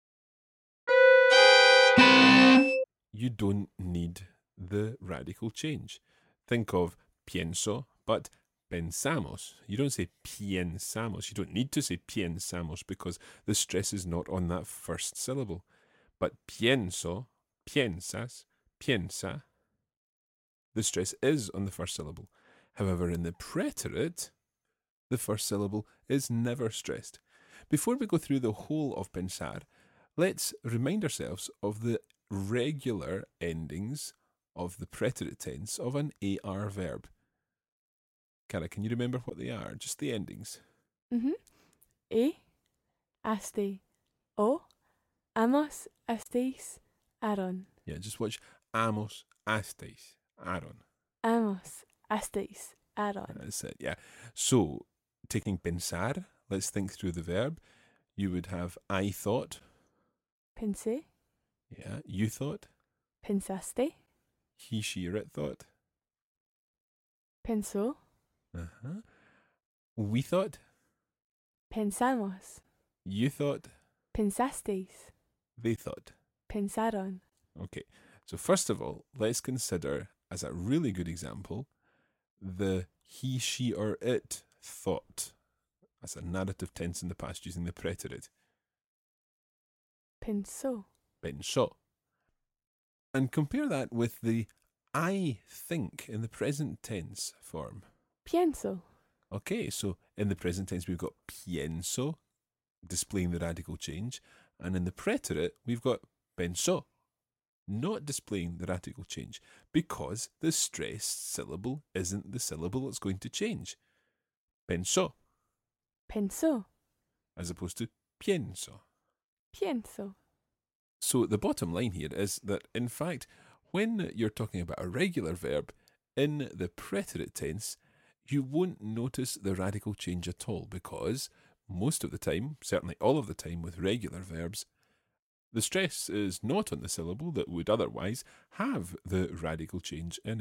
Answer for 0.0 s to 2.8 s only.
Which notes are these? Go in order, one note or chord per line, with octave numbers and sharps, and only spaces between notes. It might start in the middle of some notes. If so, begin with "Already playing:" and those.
B4 C5
G#4 G5
C4 B5 E7